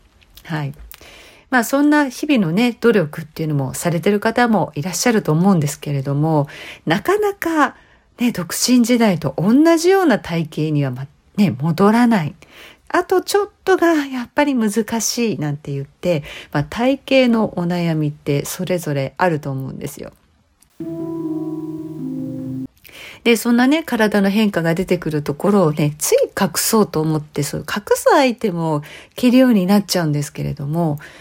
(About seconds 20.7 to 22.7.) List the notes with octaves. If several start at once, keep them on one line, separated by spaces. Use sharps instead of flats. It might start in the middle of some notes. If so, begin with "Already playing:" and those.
D#3 E4
D#3 F#4
D#4
D#3
D#3
D#3
C4
C3
C3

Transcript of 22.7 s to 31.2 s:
で、そんなね、体の変化が出てくるところをね、つい隠そうと思って、そう、隠すアイテムを着るようになっちゃうんですけれども、